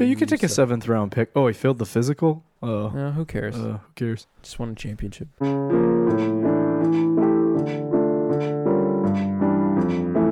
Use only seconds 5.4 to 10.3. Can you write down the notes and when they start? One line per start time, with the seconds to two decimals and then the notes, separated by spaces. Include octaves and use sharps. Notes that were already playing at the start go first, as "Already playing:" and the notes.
Already playing: C#3
5.70 F3 A#3
6.07 A2
6.43 E3 A3 D4
6.80 E3
7.17 A3 E4 G4
7.55 D3
7.91 A3 D4 F4
8.29 D3
8.65 G3 C#4 F4 A#4
9.03 G2
9.40 E3 G3 D4
9.76 F2
10.15 E3 A3